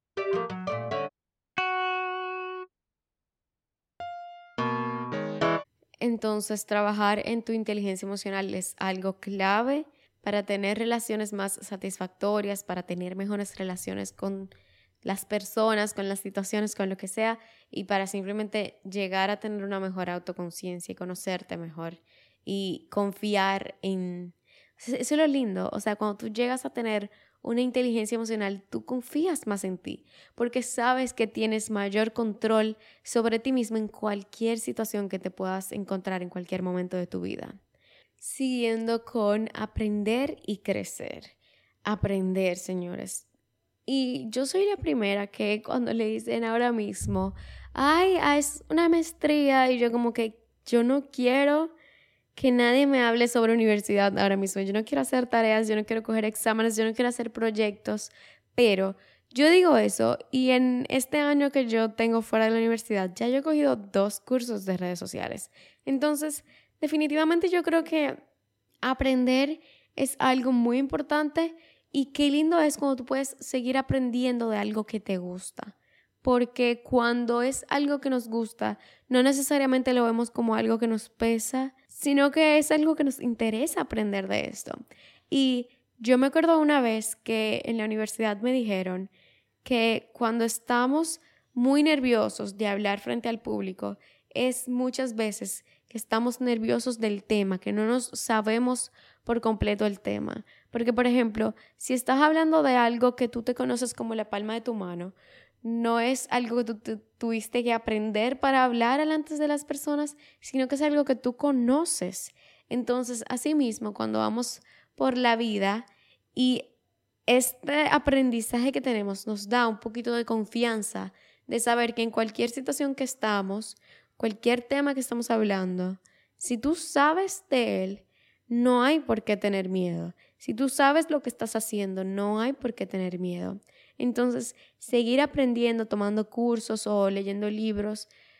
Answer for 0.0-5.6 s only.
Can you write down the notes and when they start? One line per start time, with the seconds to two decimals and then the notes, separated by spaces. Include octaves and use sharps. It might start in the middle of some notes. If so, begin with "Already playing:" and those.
0.17 G4 D5 E5
0.33 F3 A3 A#3
0.50 F#3
0.67 A#2 A3 D5
0.91 D3 C#4 E5
1.58 F#4
4.00 F5
4.58 B2 A#3
5.12 D#3 G#3 C#5
5.41 E3 G#3 D5 C#6